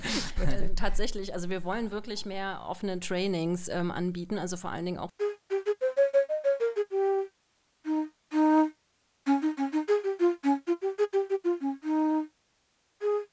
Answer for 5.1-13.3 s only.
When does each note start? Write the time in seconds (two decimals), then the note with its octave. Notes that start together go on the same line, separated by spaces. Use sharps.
5.20 G#4
5.50 G4
5.66 G#4
5.81 C5
5.97 C#5
6.14 C#5
6.29 D#5
6.44 C#5
6.60 A#4
6.76 G#4
6.91 G4
7.85 D#4
8.33 D#4
9.27 C#4
9.42 D#4
9.57 C#4
9.73 D#4
9.88 G#4
10.04 G4
10.20 F4
10.44 C#4
10.67 F4
10.82 G4
10.99 G#4
11.13 G4
11.30 G4
11.44 F4
11.61 C#4
11.84 D#4
13.02 G#4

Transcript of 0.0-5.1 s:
Tatsächlich, also wir wollen wirklich mehr offene Trainings ähm, anbieten, also vor allen Dingen auch